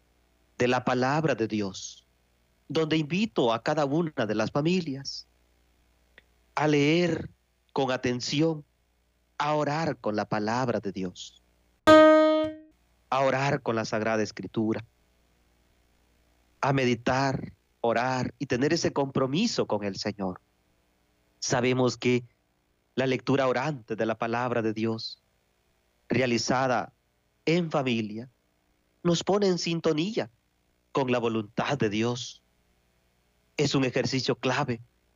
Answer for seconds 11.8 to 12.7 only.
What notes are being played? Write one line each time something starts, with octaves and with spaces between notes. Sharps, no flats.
D#4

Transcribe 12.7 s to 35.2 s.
a orar con la Sagrada Escritura, a meditar, orar y tener ese compromiso con el Señor. Sabemos que la lectura orante de la palabra de Dios, realizada en familia, nos pone en sintonía con la voluntad de Dios. Es un ejercicio clave